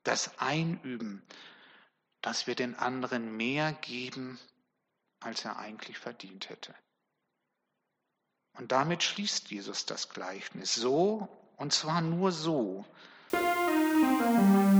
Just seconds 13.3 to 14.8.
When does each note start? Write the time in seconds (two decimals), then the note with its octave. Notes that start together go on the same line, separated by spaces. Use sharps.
13.33 F4
13.68 D#4
13.95 D#4
14.03 C4
14.20 A#3
14.38 G3
14.54 G3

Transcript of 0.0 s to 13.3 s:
das einüben, dass wir den anderen mehr geben, als er eigentlich verdient hätte. Und damit schließt Jesus das Gleichnis. So, und zwar nur so,